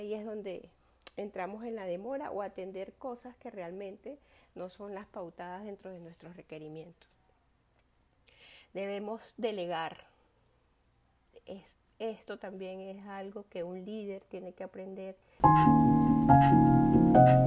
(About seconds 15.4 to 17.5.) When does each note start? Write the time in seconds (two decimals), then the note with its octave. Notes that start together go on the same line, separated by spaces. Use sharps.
15.44 D#3 G#5 C6
15.65 A#3 C#4
15.86 D#3
16.07 A#3 C#4
16.29 C#3 F5 G#5
16.50 F3 A#3 D#4
16.71 C#3
16.93 F3 A#3 D#4
17.14 C3 D#5 F#5